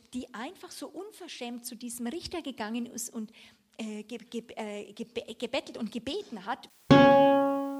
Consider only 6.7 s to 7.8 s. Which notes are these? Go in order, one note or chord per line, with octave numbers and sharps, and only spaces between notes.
C#4